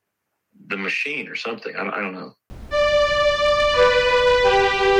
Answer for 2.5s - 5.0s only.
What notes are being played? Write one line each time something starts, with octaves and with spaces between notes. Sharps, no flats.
D5
B4
G4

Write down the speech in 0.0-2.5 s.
the machine or something. I don't, I don't know